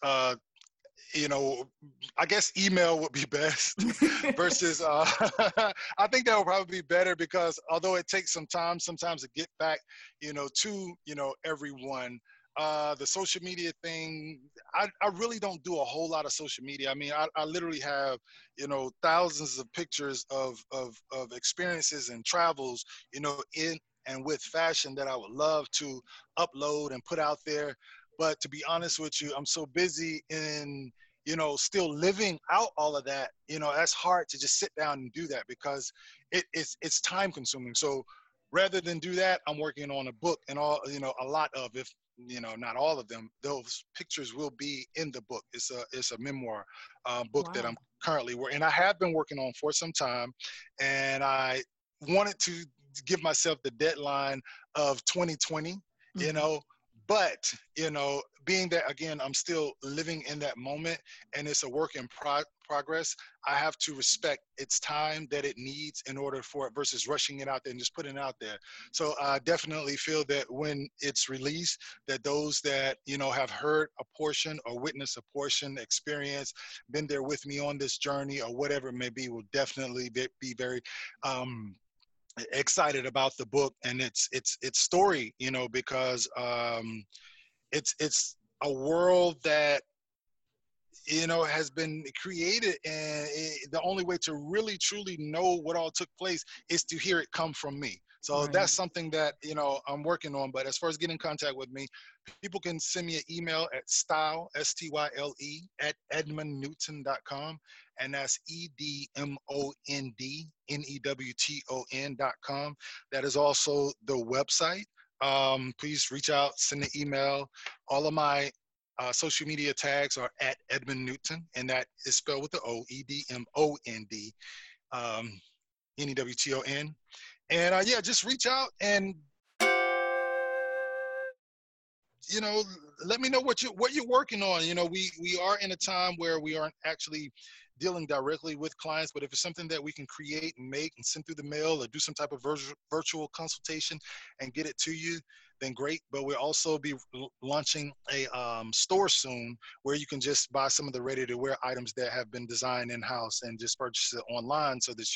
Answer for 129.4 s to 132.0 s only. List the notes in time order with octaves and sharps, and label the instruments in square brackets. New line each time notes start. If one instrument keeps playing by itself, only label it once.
[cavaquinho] F4 G4 F#5 [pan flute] C5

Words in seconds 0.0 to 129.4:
Uh, you know, I guess email would be best versus, uh, I think that would probably be better because although it takes some time sometimes to get back, you know, to, you know, everyone, uh, the social media thing, I, I really don't do a whole lot of social media. I mean, I, I literally have, you know, thousands of pictures of, of, of experiences and travels, you know, in and with fashion that I would love to upload and put out there. But to be honest with you, I'm so busy in, you know, still living out all of that. You know, that's hard to just sit down and do that because it, it's it's time consuming. So rather than do that, I'm working on a book and all, you know, a lot of if you know not all of them those pictures will be in the book it's a it's a memoir uh, book wow. that i'm currently working and i have been working on for some time and i wanted to give myself the deadline of 2020 mm-hmm. you know but you know being that again i'm still living in that moment and it's a work in pro- progress i have to respect its time that it needs in order for it versus rushing it out there and just putting it out there. So i definitely feel that when it's released that those that you know have heard a portion or witnessed a portion experience been there with me on this journey or whatever it may be will definitely be, very um excited about the book and its its its story you know because um it's it's a world that you know has been created and it, the only way to really truly know what all took place is to hear it come from me so right. that's something that you know i'm working on but as far as getting in contact with me people can send me an email at style s-t-y-l-e at edmondnewton.com and that's e-d-m-o-n-d n-e-w-t-o-n dot com that is also the website um, please reach out send an email all of my uh, social media tags are at Edmond Newton, and that is spelled with the O E D M O N D, um, N E W T O N. And uh, yeah, just reach out and